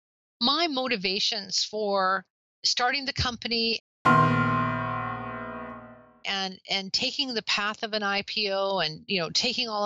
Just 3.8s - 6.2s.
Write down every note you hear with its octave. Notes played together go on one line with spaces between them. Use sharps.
A#1 D#3 B3 C6 F6